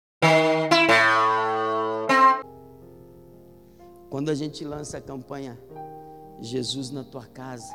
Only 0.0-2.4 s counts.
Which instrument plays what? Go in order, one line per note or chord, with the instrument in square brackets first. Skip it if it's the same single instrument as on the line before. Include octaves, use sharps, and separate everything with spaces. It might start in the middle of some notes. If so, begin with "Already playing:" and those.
[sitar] D#3
E4
A2
C4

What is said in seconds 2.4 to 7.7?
Quando a gente lança a campanha Jesus na tua casa,